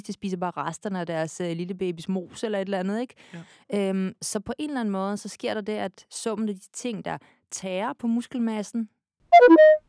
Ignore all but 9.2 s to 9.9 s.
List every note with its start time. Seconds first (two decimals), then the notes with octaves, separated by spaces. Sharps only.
9.33 F5
9.41 B4
9.49 E4
9.57 D#5